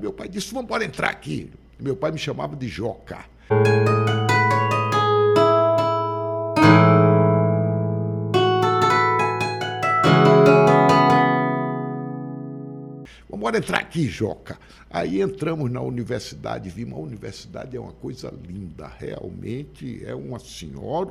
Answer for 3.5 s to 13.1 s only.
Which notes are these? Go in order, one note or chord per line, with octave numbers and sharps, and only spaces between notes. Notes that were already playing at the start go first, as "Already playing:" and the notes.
Already playing: A2 G#3
G#5
D#5
F#5
B4
C#5
D#5
G#4
E4
E4
D#4
A2 E3 G#3 E4
F#4
A4
A4
B4
G#5
G#5
F#5
E5
C#3 E3 G#3 F#4
E4
C#4
B3
B3
B3